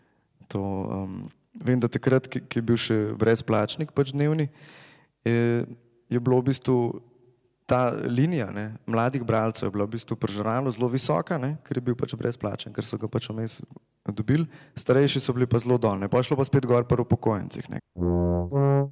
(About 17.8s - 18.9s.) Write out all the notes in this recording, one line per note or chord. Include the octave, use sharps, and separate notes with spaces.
F2
C#3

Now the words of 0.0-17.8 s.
To, um, vem, da takrat, ki, ki je bil še brezplačnik, pač dnevni, je, je bilo v bistvu ta linija ne, mladih bralcev je bila v bistvu požralo zelo visoka, ne, ker je bil pač brezplačen, ker so ga pač vmes dobili, starejši so bili pa zelo dolne, pa je šlo pa spet gor v upokojencih, ne,